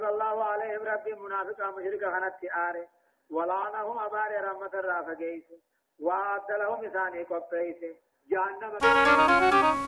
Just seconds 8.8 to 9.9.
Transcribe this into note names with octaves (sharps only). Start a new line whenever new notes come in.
C#4 A#4
C#4
C#4 D4
D#4
C#4 F4
F#4
C#4 G4
D#4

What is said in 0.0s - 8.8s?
الله عليهم ربي منافق مشرك خنا تياره ولعنهم أبار رحمة الرافقيس. وعد لهم إساني قبطيس جهنم